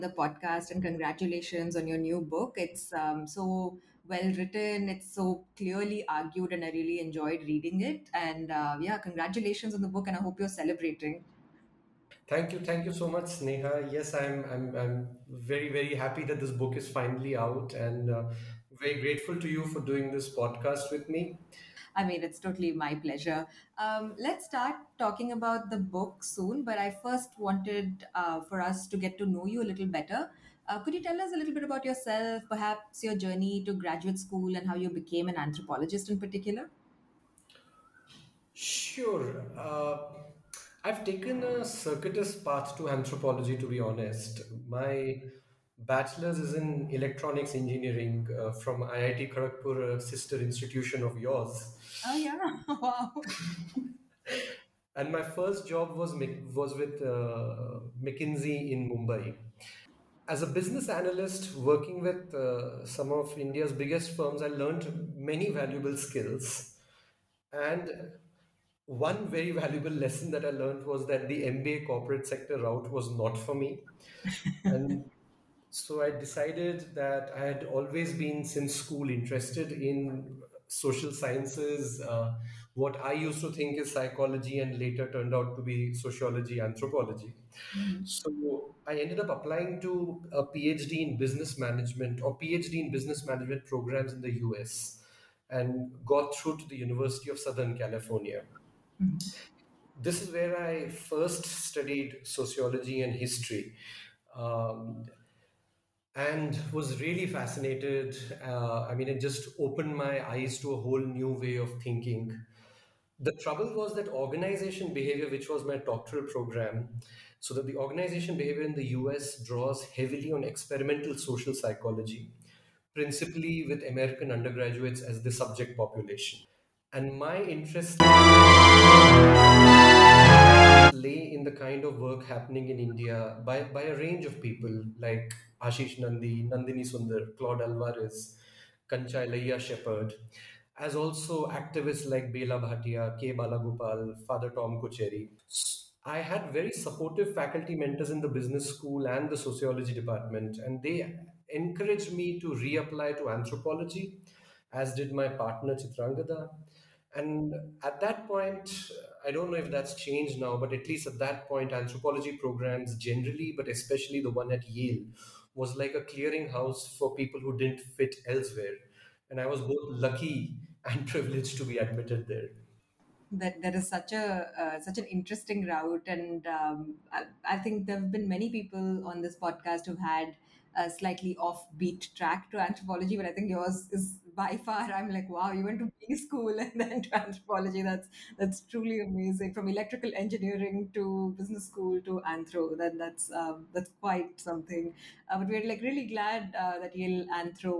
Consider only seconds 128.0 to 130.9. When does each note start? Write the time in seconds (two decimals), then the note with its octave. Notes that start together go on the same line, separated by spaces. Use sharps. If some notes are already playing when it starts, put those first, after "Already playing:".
Already playing: F2 E3 B5
128.14 D6
128.44 C6
129.04 E2 B2
129.33 B5
129.63 A5
130.22 F2 D3 F3 G#5
130.52 F5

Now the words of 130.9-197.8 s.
lay in the kind of work happening in India by, by a range of people like Ashis Nandy, Nandini Sundar, Claude Alvares, Kancha Ilaiah Shepherd, as also activists like Bela Bhatia, K. Balagopal, Father Tom Kocherry. I had very supportive faculty mentors in the business school and the sociology department, and they encouraged me to reapply to anthropology, as did my partner Chitrangada. And at that point, I don't know if that's changed now, but at least at that point, anthropology programs generally, but especially the one at Yale, was like a clearinghouse for people who didn't fit elsewhere. And I was both lucky and privileged to be admitted there. That there is such a uh, such an interesting route, and um, I, I think there have been many people on this podcast who've had a slightly offbeat track to anthropology, but I think yours is by far. I'm like, wow, you went to B school and then to anthropology. That's that's truly amazing. From electrical engineering to business school to anthro, that that's um, that's quite something. Uh, but we're like really glad uh, that Yale Anthro